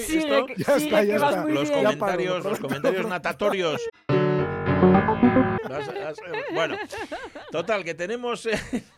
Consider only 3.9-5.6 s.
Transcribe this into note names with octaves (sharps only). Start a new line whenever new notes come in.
D3 F#3
F#1
F#2 D3
F#3
A1 G3
A3
A2 F#3 B3
C4